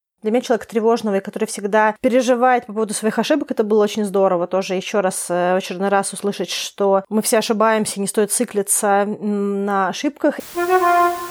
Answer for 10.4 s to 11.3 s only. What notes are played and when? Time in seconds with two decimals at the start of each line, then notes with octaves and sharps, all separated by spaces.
10.57 F4
10.68 F#4
10.80 F4